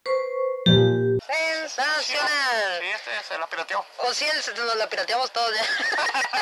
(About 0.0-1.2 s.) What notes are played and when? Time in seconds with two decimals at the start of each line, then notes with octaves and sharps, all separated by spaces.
0.06 B4 C5 C#6
0.66 A#2 F3 G4